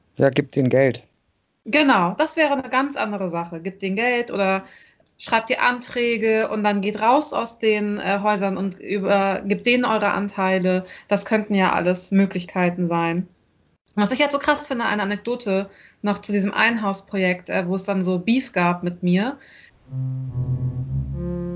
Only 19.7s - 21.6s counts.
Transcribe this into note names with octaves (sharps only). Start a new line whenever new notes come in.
C3
F1 B2
C#2 C3
F3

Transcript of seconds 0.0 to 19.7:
Ja, gibt ihnen Geld. Genau, das wäre eine ganz andere Sache. Gibt denen Geld oder schreibt die Anträge und dann geht raus aus den äh, Häusern und über, gibt denen eure Anteile. Das könnten ja alles Möglichkeiten sein. Was ich jetzt so krass finde, eine Anekdote noch zu diesem Einhausprojekt, äh, wo es dann so Beef gab mit mir.